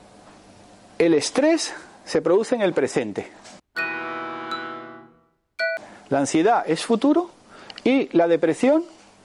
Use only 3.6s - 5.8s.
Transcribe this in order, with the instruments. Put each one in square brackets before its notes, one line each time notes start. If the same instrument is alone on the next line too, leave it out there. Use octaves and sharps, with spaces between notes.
[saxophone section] D#2 B2 E3 [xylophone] F#6 A#6 D#7
[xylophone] E6
E5 F#6 D7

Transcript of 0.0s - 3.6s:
el estrés se produce en el presente,